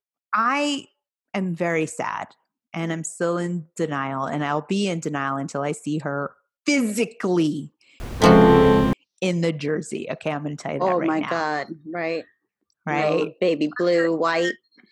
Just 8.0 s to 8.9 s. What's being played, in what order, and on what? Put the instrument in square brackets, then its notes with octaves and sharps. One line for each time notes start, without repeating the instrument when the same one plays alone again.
[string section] C#2 [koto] C3 F3 F#4 [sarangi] C4 [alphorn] A4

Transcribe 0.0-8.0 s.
I am very sad and I'm still in denial, and I'll be in denial until I see her physically